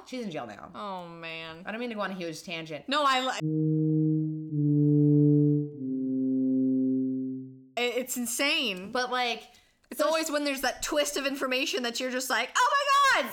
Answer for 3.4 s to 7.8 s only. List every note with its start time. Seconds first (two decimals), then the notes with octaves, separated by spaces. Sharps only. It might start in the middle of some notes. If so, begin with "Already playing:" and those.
Already playing: D#3
4.50 D3
5.75 C3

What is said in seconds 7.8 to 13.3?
It's insane. but like, It's always when there's that twist of information that you're just like, oh my god.